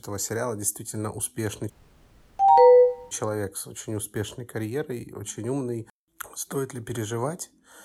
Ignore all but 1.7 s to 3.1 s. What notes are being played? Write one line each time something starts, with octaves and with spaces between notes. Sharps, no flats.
G5
A#5
B4